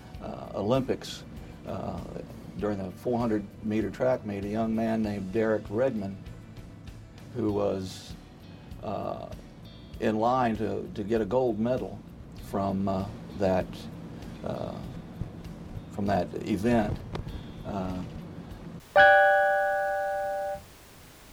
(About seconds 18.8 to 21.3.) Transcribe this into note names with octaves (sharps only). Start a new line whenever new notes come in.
D5 G5 F#6 G#6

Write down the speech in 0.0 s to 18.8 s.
uh, Olympics. during the 400 meter track meet, a young man named Derek Redmond, who was in line to, to get a gold medal from uh, that uh, from that event. Uh,